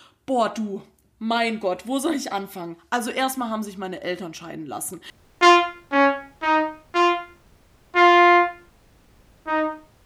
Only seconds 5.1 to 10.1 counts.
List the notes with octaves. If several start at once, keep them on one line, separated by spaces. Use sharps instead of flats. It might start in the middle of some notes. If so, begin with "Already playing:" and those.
F4
C#4
D#4
F4
F4
D#4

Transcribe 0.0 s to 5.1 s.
Boah, du, mein Gott, wo soll ich anfangen? Also erstmal haben sich meine Eltern scheiden lassen.